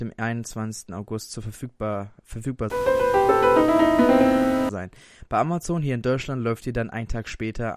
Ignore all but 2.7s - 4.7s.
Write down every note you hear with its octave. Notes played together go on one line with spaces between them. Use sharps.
B4
C5
B4
G4
A4
B4
D#4
E4
D#4
B3
C4
C4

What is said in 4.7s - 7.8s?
sein. Bei Amazon hier in Deutschland läuft die dann einen Tag später